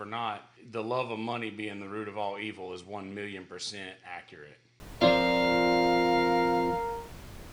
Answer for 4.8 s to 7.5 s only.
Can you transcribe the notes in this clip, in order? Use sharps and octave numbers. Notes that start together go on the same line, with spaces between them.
F3 C4 F4 A#4 D5 F5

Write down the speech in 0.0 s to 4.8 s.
not, the love of money being the root of all evil is one million percent accurate.